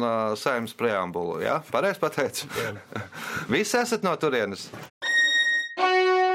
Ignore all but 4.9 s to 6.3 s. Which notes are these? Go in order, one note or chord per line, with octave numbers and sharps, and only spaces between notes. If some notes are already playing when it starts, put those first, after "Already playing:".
A#6
F#4